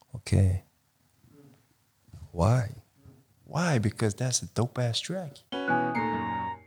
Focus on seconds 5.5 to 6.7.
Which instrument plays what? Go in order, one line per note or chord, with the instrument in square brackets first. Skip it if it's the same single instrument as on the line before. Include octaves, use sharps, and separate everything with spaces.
[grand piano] C#4 F#4 B4 [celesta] G7
[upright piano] B2 E3 [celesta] G#5 F#6
[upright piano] D#2 A#2 [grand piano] A3 C7 C#7 [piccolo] A#5
[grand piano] F#2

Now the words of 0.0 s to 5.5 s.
Oké. Why? Why? Because that's a dope ass track.